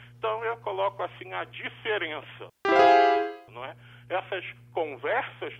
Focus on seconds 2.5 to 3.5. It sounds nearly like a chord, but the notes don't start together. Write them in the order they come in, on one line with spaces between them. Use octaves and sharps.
G4 E4 C5 F5 G#4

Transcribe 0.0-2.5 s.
Então eu coloco assim a diferença,